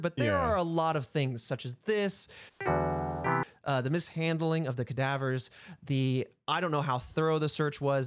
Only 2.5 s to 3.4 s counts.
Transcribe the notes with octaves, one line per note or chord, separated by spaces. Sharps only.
G4
E2 D3 G3 F#4
C3 E3 B3 G4